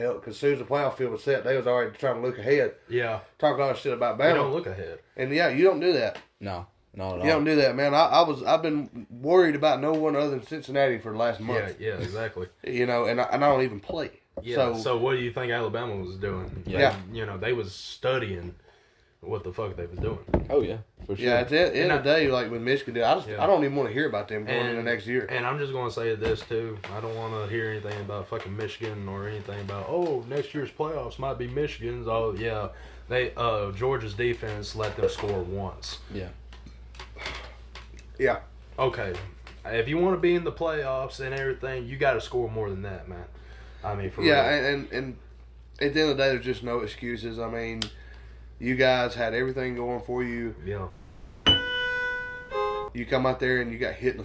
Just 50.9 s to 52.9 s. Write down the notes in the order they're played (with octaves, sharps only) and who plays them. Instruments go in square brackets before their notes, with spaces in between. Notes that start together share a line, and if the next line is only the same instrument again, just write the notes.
[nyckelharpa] B4 [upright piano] F#7
[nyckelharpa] G#4 C5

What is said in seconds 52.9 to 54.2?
You come out there and you got hit in the